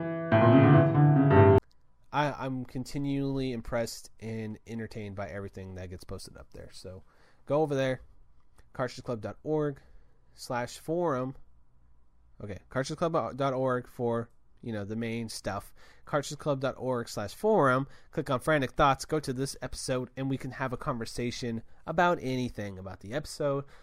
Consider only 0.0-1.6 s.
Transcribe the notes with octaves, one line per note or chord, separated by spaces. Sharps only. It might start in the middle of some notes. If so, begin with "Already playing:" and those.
Already playing: E3
A2
A#2
C#3
D3
E3
D3
C#3
G2
A2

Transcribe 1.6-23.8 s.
I, am continually impressed and entertained by everything that gets posted up there. So go over there, cartridgeclub.org slash forum Okay, cartridgeclub.org for you know the main stuff. Cartridgeclub.org slash forum. Click on Frantic Thoughts. Go to this episode, and we can have a conversation about anything about the episode,